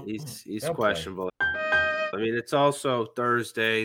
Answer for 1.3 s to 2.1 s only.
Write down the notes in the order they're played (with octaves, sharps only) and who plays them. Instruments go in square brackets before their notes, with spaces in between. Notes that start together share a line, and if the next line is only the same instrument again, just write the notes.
[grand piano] G6
[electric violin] D#5
[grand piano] G6